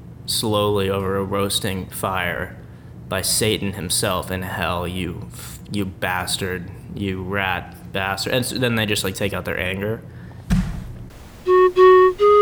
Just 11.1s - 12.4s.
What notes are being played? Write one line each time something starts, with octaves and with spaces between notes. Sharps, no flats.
F#4
F#4
G#4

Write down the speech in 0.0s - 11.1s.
slowly over a roasting fire by Satan himself in hell, you, you bastard, you rat." Bastard. And so then they just like take out their anger.